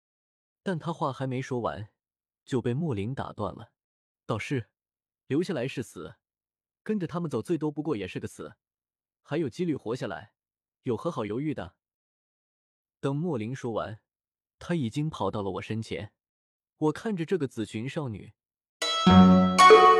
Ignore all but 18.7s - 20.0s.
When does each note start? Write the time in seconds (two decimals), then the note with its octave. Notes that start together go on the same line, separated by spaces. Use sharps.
18.82 E5
19.06 F#2 F#3
19.58 F#4 C#6
19.70 A4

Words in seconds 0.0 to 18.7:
但他话还没说完，就被莫林打断了。导师，留下来是死，跟着他们走最多不过也是个死，还有几率活下来，有何好犹豫的？等莫林说完，他已经跑到了我身前。我看着这个紫裙少女，